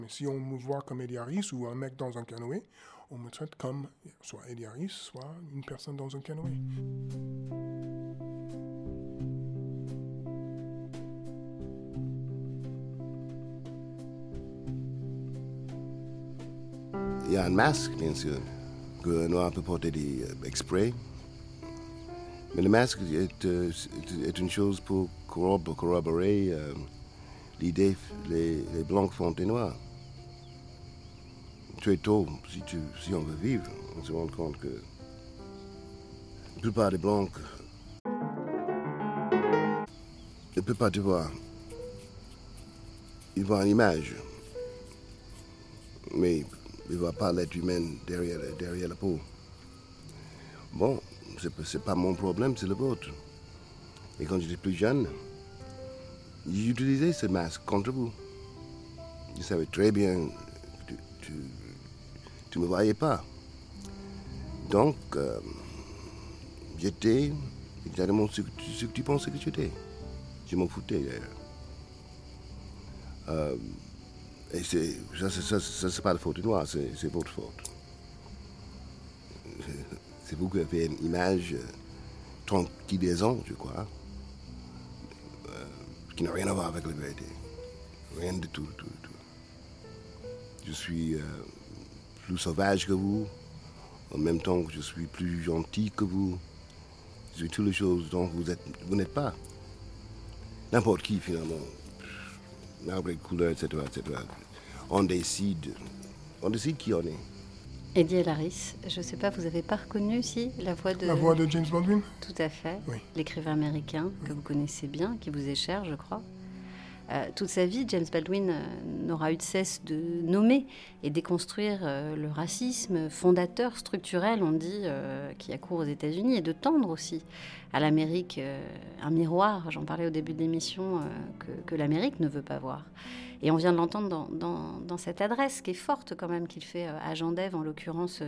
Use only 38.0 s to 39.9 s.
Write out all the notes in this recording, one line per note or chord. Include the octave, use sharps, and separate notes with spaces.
G#3 B3
D3 A#3
F3 D4
D#4
D2 F#4
F4
D2 F#4
D3
G#3
D2
G#2 F#4
G#4
D#3
A#4
G#3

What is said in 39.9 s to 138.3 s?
ne peuvent pas te voir. Ils voient une image, mais il ne voit pas l'être humain derrière, derrière la peau. Bon, c'est pas mon problème, c'est le vôtre. Et quand j'étais plus jeune, j'utilisais ce masque contre vous. Je savais très bien que tu ne me voyais pas. Donc, euh, j'étais exactement ce que, tu, ce que tu pensais que j'étais. Je m'en foutais d'ailleurs. Euh, et ça, ça, ça, c'est pas la faute du noir, c'est, votre faute. C'est vous qui avez une image euh, tranquillisante, je crois, qui n'a rien à voir avec la vérité. Rien du tout. Je suis euh, plus sauvage que vous, en même temps je suis plus gentil que vous. Je suis toutes les choses dont vous êtes, vous n'êtes pas. N'importe qui finalement, l'arbre de couleur, etc., etc. On décide, on décide qui on est. Eddie Laris, je ne sais pas, vous avez pas reconnu si la voix de... La voix de James Baldwin? Tout à fait. Oui. L'écrivain américain que vous connaissez bien, qui vous est cher, je crois. Euh, toute sa vie, James Baldwin euh, n'aura eu de cesse de nommer et déconstruire euh, le racisme fondateur, structurel, on dit, qui accourt aux États-Unis, et de tendre aussi à l'Amérique un miroir, j'en parlais au début de l'émission, que, que l'Amérique ne veut pas voir. Et on vient de l'entendre dans, cette adresse qui est forte quand même qu'il fait à Jean Dève, en l'occurrence